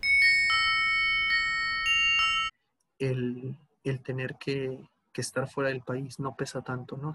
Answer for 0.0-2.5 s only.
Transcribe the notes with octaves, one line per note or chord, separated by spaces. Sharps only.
C#7
A#6
E6
A#6
F7
E6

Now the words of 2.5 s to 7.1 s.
el, el tener que, que, estar fuera del país, no pesa tanto, ¿no?